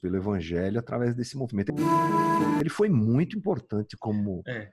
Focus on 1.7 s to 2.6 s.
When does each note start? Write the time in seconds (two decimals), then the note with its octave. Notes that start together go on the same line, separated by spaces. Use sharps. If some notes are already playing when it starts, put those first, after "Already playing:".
Already playing: D3 F3
1.78 D#3 E4
2.09 G#3
2.40 D#3 D4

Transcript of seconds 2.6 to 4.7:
Ele foi muito importante como é.